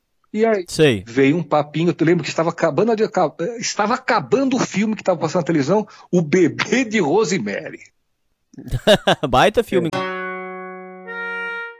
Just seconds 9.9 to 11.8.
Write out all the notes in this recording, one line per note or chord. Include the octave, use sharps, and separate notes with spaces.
F#3
A#4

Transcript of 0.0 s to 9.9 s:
E aí Sei. veio um papinho, eu lembro que estava acabando de aca- estava acabando o filme que estava passando na televisão, O Bebê de Rosemary. Baita filme, É.